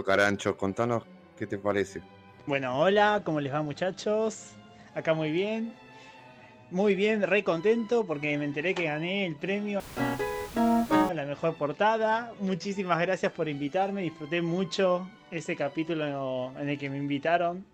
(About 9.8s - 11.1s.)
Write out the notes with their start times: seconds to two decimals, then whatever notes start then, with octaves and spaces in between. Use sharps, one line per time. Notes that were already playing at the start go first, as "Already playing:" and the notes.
9.97 B2 A#3 C#4
10.19 G#4 B4
10.56 A#3 E4 A#4
10.91 F#3 G#3 D#4 C#5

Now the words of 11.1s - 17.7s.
a la mejor portada. Muchísimas gracias por invitarme, disfruté mucho ese capítulo en el que me invitaron,